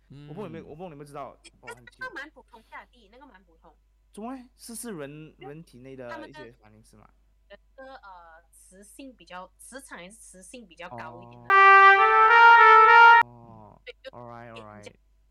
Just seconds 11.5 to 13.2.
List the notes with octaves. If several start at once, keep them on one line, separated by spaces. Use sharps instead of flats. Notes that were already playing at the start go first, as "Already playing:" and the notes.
Already playing: G4
A4
A#4
A4
A#4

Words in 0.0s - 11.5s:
我不知道有没有，我不你们知道，哦，那个蛮普通下地，那个蛮普通。怎么会？是是人人体内的一些反应是吗？那个呃磁性比较，磁场也是磁性比较高一点的。